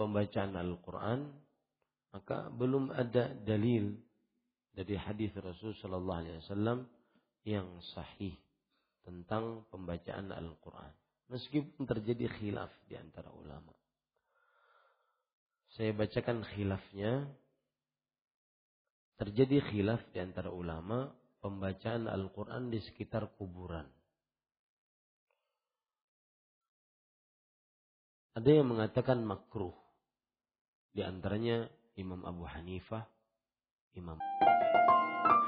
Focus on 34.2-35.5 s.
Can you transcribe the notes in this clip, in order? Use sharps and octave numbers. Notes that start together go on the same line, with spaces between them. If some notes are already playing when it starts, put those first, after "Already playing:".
Already playing: G5
G5
F5
E5
F5
C6
E6
D6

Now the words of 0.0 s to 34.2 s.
pembacaan Al-Qur'an maka belum ada dalil dari hadis Rasul Shallallahu Alaihi Wasallam yang sahih tentang pembacaan Al-Quran. Meskipun terjadi khilaf di antara ulama. Saya bacakan khilafnya. Terjadi khilaf di antara ulama pembacaan Al-Quran di sekitar kuburan. Ada yang mengatakan makruh. Di antaranya Imam Abu Hanifah, Imam